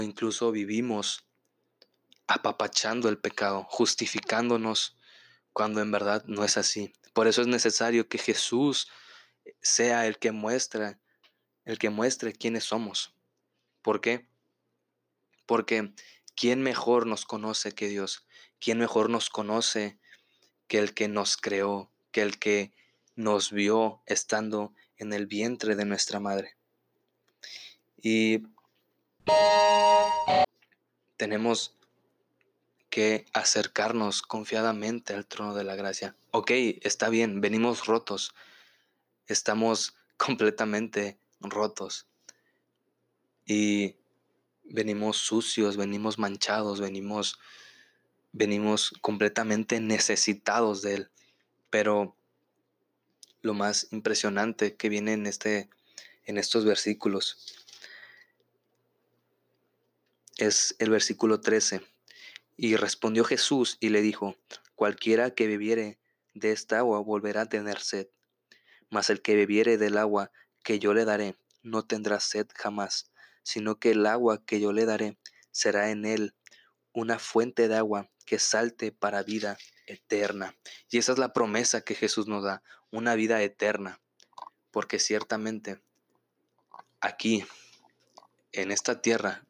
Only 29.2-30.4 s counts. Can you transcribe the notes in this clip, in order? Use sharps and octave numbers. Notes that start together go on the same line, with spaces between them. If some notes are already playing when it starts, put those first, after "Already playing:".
G#4 D#5 A#5
C#5 D5 F#5